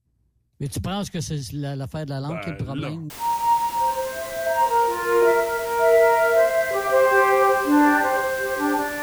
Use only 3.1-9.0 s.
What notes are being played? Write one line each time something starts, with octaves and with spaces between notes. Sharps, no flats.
A#5
A#5
A#5
C5
C5
E5
C5
A#5
A#4
F4
A#4
E5
A#4
A#4
E5
A#4
E5
C5
E5
G4
C5
G4
C5
C5
D4
G4
C5
C5
G4
D4
D4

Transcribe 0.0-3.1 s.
Mais tu penses que c'est la- l'affaire de la langue qui est le Ben, problème?